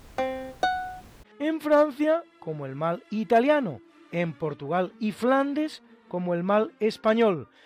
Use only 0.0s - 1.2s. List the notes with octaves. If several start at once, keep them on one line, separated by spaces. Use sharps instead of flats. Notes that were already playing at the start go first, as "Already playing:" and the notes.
C4
F#5